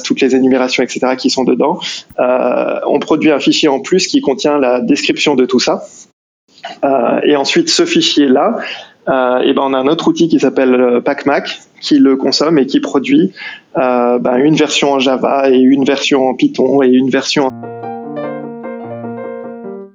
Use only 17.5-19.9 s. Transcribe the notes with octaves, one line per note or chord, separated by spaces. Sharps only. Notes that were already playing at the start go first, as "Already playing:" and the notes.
Already playing: A#2
A#3
A#3 G5
D3
D5
A#3 C5
A#3
A#3 C5
A#2 F5
D5
A#3
C5
A#3
A#3
G3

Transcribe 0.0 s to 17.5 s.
toutes les énumérations, etc. qui sont dedans. on produit un fichier en plus qui contient la description de tout ça. et ensuite, ce fichier-là, euh, et ben on a un autre outil qui s'appelle euh, PackMac qui le consomme et qui produit euh, ben une version en Java et une version en Python et une version en